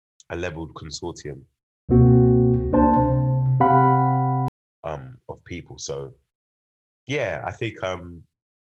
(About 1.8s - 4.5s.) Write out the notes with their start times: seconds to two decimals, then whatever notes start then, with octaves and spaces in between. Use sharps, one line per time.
1.89 C#2 B2 A#3 C4 F#4
2.72 C#2 A#3 D4 C5 A5
2.97 C3
3.60 C3 C4 G4 F5 F#5 B5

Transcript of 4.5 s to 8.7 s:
um, of people. So, yeah, I think um,